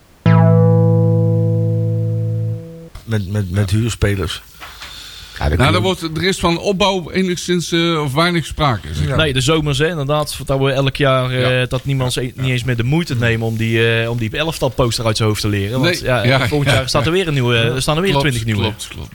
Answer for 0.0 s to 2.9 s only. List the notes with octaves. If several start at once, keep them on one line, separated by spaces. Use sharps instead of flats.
A2 E3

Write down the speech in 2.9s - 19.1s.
met, met, met, met huurspelers. Ja, nou, kun daar wordt, er is van opbouw enigszins eh, of weinig sprake. Zeg. Ja. Nee, de zomers, hè, inderdaad. Dat we elk jaar eh, Ja. dat niemand e- niet eens meer de moeite neemt om die, eh, om die elftal poster uit zijn hoofd te leren. Want Nee, ja, ja, volgend ja. jaar staat er weer een nieuwe, er staan er weer twintig nieuwe. klopt, klopt.